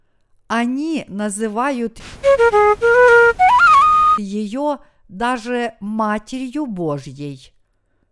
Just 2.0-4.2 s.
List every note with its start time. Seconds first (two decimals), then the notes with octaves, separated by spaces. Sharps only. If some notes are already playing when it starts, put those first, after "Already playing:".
2.24 C#5
2.38 A#4
2.52 G#4
2.81 A#4
2.95 B4
3.08 A#4
3.39 F#5
3.49 B5
3.59 F6
3.67 D#6
3.74 C#6
3.82 D#6